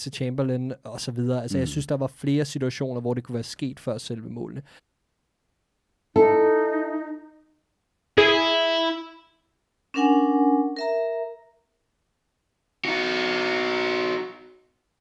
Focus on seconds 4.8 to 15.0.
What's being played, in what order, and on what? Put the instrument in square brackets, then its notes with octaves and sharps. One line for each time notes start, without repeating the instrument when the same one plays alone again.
[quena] D#4 [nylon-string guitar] E4 A4
[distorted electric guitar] E4 [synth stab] G#4
[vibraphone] C#4 D4 A#4 F#5 G#5
A#4 E5 A#5
[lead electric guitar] D#4 F#4